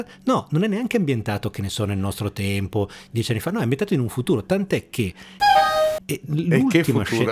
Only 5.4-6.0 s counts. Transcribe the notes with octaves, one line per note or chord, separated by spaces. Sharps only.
G#5
G5
D#5